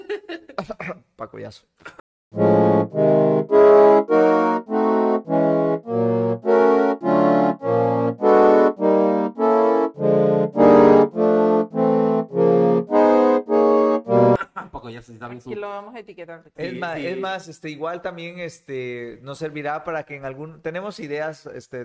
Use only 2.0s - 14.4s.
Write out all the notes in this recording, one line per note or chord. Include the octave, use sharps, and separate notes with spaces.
A2 F3 G#3 C#4
C3 D#3 G#3
G#3 C#4 E4 G#4
F#3 A#3 D#4 F#4 A#4
A3 C4 D#4 F#4
E3 G#3 C#4
A#2 F#3 A#3
A3 C#4 F#4 A#4
D3 F#3 A3 C#4 F4
A#2 F3 A#3 C#4
G#3 B3 D4 F#4 A4
G3 A#3 D#4
A#3 C#4 E4 A4
D3 F3 G#3
D3 G3 A#3 D#4 G#4
F3 A3 D4
E3 A3 C4
C#3 F3 A#3
G#3 B3 D#4 G#4 C5
A#3 D#4 G#4 C#5
B2 G3 A#3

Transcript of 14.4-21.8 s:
Paco Yazo, sí, también su- Y lo vamos a etiquetar. Es Sí, más, sí. es más, este, igual también este, nos servirá para que en algún, tenemos ideas este,